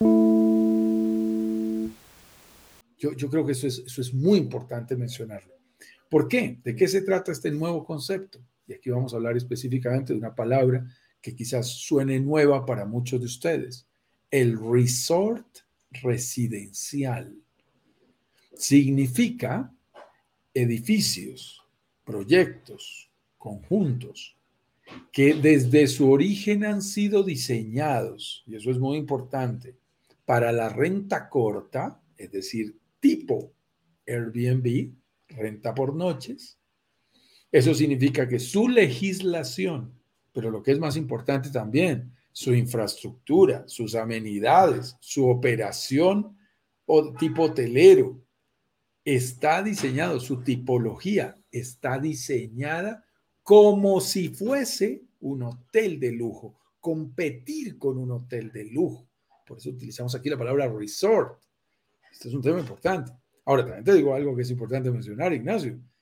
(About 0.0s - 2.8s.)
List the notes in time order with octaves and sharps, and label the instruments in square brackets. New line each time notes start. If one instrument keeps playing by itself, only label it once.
[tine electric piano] A3 E4